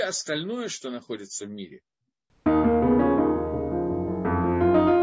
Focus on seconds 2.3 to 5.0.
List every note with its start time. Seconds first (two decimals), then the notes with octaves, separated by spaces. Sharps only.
2.46 D#2 D#4
2.64 D#2 A#3
2.82 C#3 B3
2.99 F3 C#4
3.17 D#2 D#4
3.35 D#2
3.53 C#3
3.71 F3
3.89 F#1
4.07 F#1
4.25 F2
4.43 F3
4.61 F#1 F4
4.74 D#4
4.87 F4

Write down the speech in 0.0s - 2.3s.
остальное, что находится в мире,